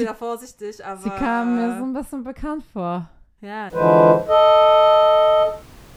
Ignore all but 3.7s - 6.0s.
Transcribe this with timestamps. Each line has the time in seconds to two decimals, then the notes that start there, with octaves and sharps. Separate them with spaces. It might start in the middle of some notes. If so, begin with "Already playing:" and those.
3.74 D3 E3 F3 G#3 B4 C5
4.28 A4 D#5